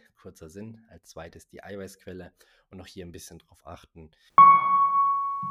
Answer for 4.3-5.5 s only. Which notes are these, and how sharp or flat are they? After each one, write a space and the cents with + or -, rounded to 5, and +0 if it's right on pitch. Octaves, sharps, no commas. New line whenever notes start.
C#6 +5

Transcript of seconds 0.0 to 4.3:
kurzer Sinn. Als zweites die Eiweißquelle und auch hier ein bisschen darauf achten,